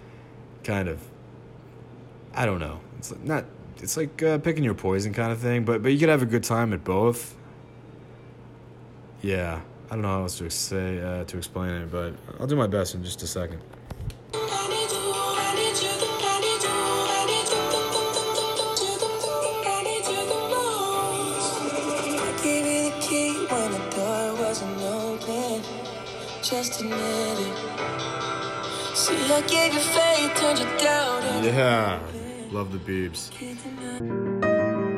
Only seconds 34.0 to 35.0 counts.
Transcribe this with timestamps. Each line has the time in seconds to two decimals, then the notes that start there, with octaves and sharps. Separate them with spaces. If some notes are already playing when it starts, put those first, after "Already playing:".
Already playing: A#2
34.10 G3
34.26 G3
34.42 A2 D#5
34.59 A2
34.75 G3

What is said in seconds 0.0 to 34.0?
kind of, I don't know. It's not. It's like uh, picking your poison kind of thing, but but you could have a good time at both. Yeah, I don't know how else to say uh, to explain it, but I'll do my best in just a second. Just admit it. See, I gave you faith, turned you down. Yeah, love the it.